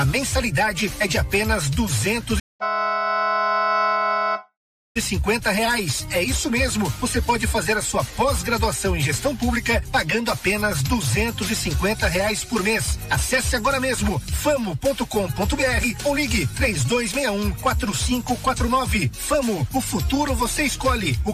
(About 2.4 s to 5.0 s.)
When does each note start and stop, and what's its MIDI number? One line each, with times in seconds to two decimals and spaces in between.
2.61 4.35 56
2.61 4.35 76
2.61 4.35 78